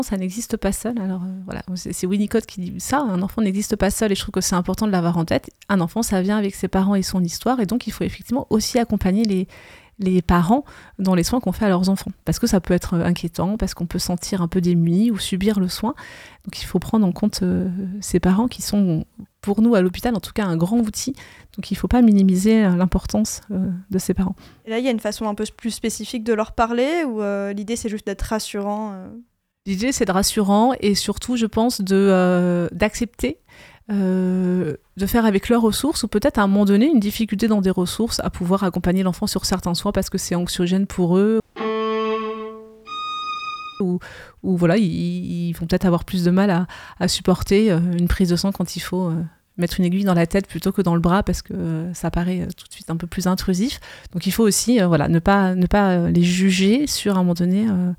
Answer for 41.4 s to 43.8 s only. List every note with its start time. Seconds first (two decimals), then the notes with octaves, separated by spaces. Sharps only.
41.56 A3
42.86 D#6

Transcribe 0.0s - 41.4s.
ça n'existe pas seul. Alors voilà, c'est Winnicott qui dit ça, un enfant n'existe pas seul et je trouve que c'est important de l'avoir en tête. Un enfant ça vient avec ses parents et son histoire et donc il faut effectivement aussi accompagner les les parents dans les soins qu'on fait à leurs enfants. Parce que ça peut être inquiétant, parce qu'on peut sentir un peu démuni ou subir le soin. Donc il faut prendre en compte euh, ces parents qui sont pour nous à l'hôpital en tout cas un grand outil. Donc il ne faut pas minimiser euh, l'importance euh, de ces parents. Et là, il y a une façon un peu plus spécifique de leur parler ou l'idée c'est juste d'être rassurant L'idée c'est de rassurant et surtout je pense d'accepter euh, de faire avec leurs ressources ou peut-être à un moment donné une difficulté dans des ressources à pouvoir accompagner l'enfant sur certains soins parce que c'est anxiogène pour eux